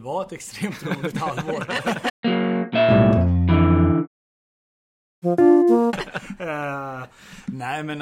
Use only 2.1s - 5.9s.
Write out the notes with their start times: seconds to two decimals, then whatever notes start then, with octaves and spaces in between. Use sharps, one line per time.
2.24 F#3 A#3
2.73 A#2 A#3 E5
2.88 B1 A2 G3
3.16 F2
3.49 D3 E3
5.23 F3
5.38 D4 F4
5.68 A#3